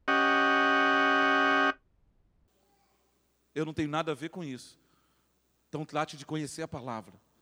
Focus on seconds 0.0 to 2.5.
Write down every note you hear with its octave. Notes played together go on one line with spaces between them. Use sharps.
C#4 G4 D#5 F#5